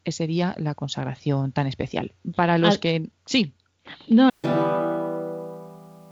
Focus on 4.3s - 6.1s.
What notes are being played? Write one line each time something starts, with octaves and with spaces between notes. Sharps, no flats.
E3 G3 B3